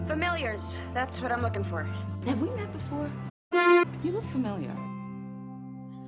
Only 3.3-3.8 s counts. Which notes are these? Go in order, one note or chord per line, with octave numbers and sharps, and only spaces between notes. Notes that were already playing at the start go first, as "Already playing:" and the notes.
F4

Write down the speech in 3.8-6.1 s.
You look familiar.